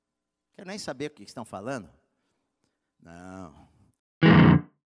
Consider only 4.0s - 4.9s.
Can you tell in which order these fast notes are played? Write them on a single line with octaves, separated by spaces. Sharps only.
E3 G#3 A#2 F2 D3